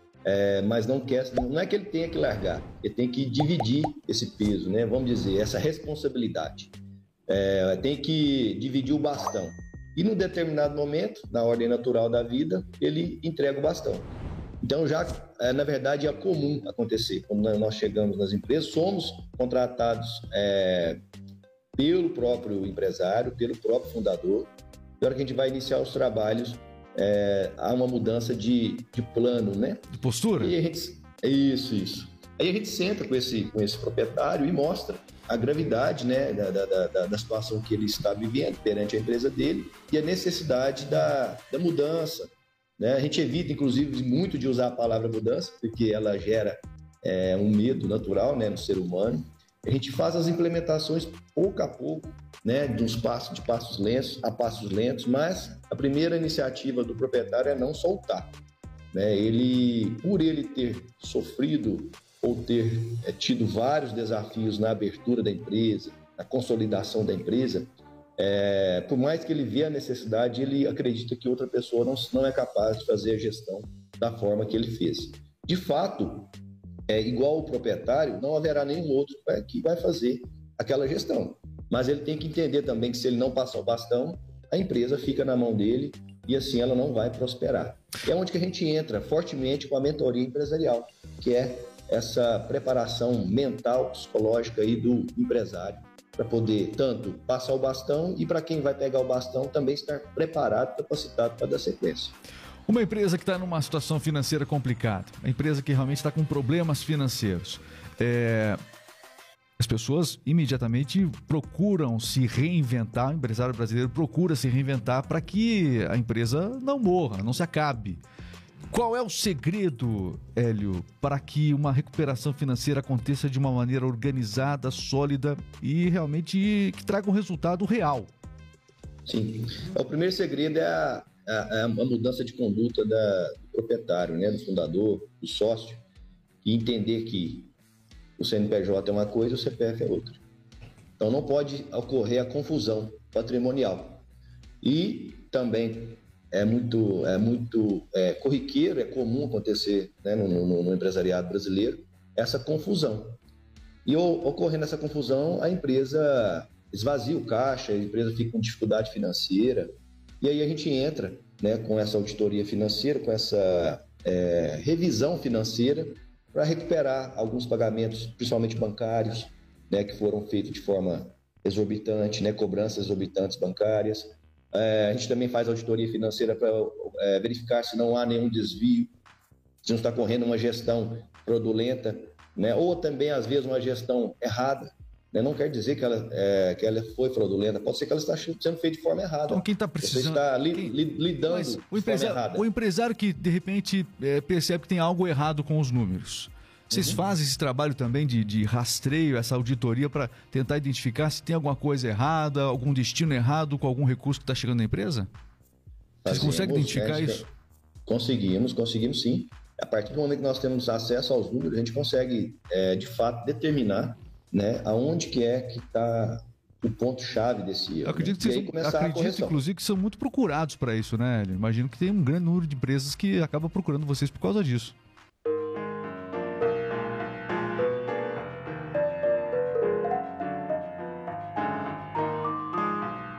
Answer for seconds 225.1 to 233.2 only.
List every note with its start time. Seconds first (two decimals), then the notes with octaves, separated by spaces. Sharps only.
225.25 G#2 A#4
225.54 D#3 G#3
225.84 F#2
226.13 F3 A#3 D4
226.41 B1 A#4
226.71 A#2 G#3
227.00 B1
227.29 A#2 F3 G#3
227.58 B2 B4
227.87 A#3 D4 G#4
228.16 F1
228.46 D#2 D#3
228.74 F2 D5
229.03 F3 A#3 D4 D5
229.33 F#1 B4
229.55 A#4
229.62 F2 F3 G#3 G#4
229.84 F5
229.91 F#2 F#5
230.20 D3 F#3 D4 F5
230.49 F2 D#5
230.78 F3 B3
231.07 G#1 F5
231.36 F#2 D3 G#3 D#4 G#5
231.66 G#1
231.95 G#2 D#3 A#3 D#4 A#5
232.25 G#2 D6
232.53 F3 G#3 D#6
232.82 B1